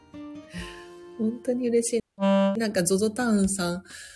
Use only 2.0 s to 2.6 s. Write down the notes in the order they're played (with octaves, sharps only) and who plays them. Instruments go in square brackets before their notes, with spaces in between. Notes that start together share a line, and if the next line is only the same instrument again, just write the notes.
[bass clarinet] G3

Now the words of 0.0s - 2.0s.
本当に嬉しい。